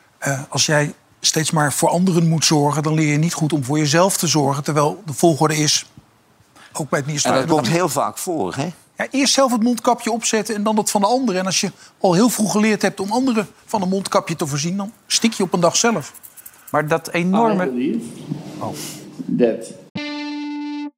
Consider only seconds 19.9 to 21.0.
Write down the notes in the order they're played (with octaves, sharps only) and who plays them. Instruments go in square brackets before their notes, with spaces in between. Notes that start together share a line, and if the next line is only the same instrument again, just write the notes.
[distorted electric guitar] D4